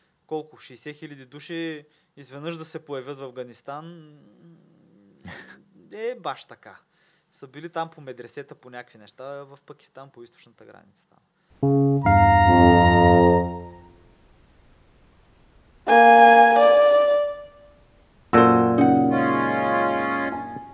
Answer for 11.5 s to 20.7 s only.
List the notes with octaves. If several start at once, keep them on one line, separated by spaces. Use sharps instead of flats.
C#3
E2 G2 F5 A#5
F2
A#3 G#5
D5
F#2 A#2 F#4 A4 C5 E6
C#3 D#4 F#5
G#3 C#4 F4
G#5